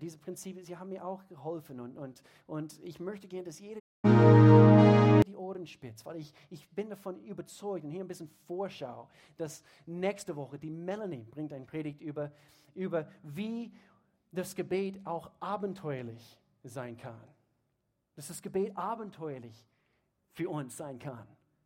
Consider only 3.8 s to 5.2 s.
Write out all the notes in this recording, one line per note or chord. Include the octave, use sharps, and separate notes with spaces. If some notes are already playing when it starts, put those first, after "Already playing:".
A#2 G#3 D#4 A#4
G#4